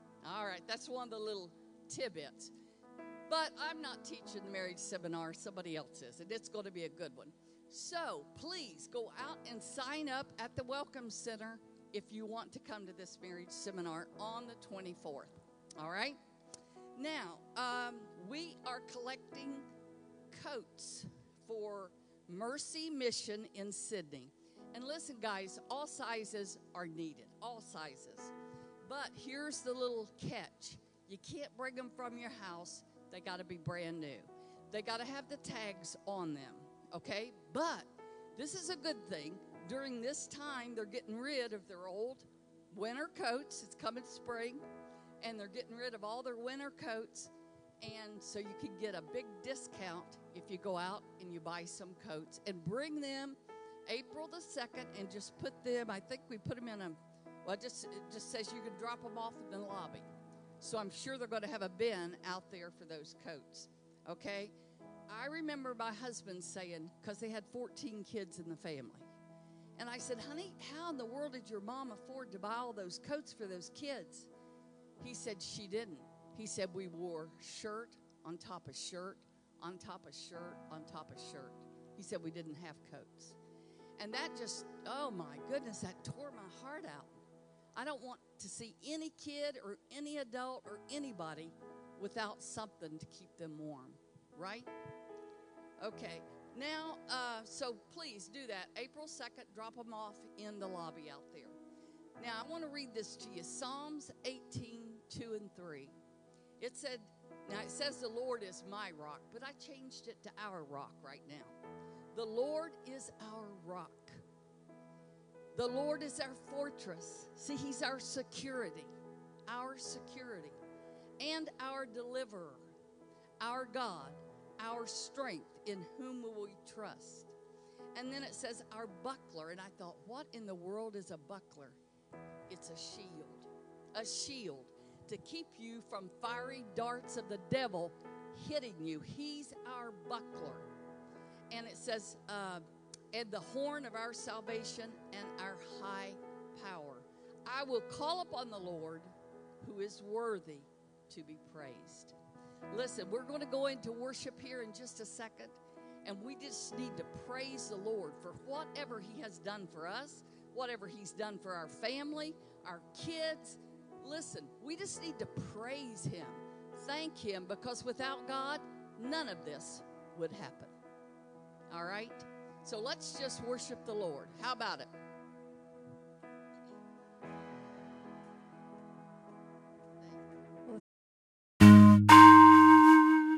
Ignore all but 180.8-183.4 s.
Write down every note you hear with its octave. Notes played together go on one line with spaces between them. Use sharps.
G#2 G#3
D#4 A#5 C6